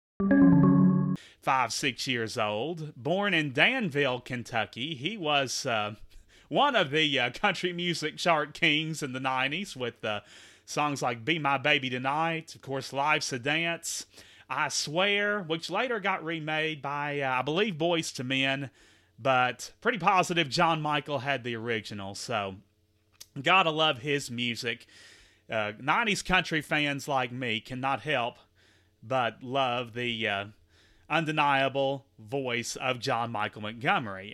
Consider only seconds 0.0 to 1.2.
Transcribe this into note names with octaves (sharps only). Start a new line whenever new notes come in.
G3
C#4
F3
D3
F#3